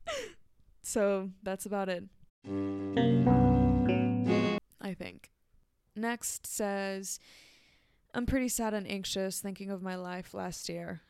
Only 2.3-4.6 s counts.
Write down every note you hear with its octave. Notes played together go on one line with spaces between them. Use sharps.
G2
F#2 C3 A#3
C2 G2 B3
A2 F#3
F2 G#3 F#4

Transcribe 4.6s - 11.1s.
I think. Next says, I'm pretty sad and anxious thinking of my life last year.